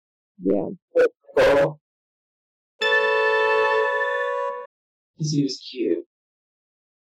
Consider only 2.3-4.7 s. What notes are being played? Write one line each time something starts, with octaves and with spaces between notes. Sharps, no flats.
A4 B4 C#5 A6